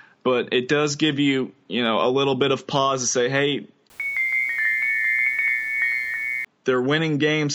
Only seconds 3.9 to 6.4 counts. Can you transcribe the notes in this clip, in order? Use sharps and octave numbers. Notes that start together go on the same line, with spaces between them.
C#7
C7
C7
A#6
A6
A#6
C#7
C7
C7
C#7
C#7
C7
A#6
C7
A#6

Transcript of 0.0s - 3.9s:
but it does give you, you know, a little bit of pause to say, hey,